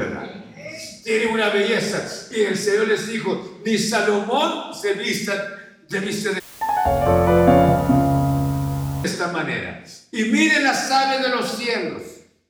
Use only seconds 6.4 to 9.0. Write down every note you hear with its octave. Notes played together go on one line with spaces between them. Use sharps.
A5
G#5
F#5
F1 C#5 F5
D5
F2 A4 C#5
F3 B4 D5
C#3 C#5 F5
C#2
C#3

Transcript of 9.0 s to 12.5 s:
esta manera. Y miren las aves de los cielos